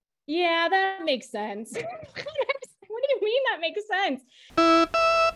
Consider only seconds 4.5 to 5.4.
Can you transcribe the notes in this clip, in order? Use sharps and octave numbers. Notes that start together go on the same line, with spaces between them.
E4
E5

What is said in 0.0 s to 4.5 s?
yeah, that makes sense. what do you mean that makes sense?